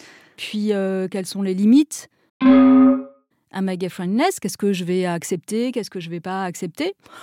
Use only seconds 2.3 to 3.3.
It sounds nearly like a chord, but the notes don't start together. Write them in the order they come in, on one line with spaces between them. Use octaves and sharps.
C4 C#5 G#4